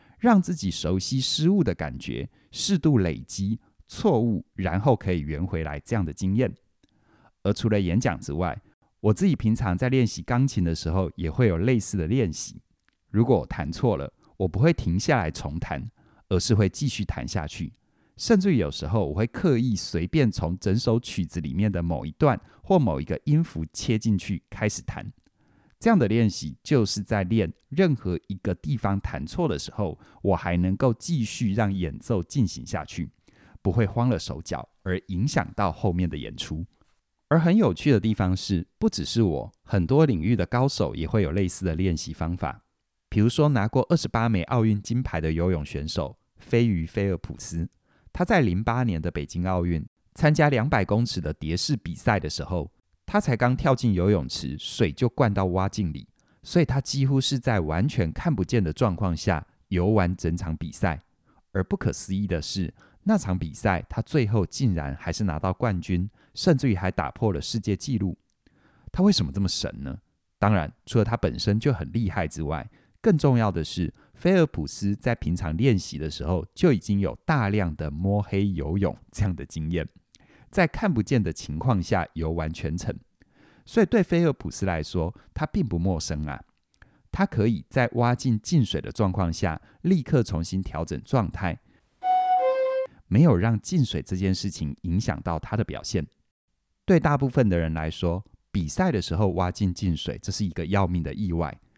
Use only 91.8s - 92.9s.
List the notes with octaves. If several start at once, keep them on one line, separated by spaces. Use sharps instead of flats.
F#5
C5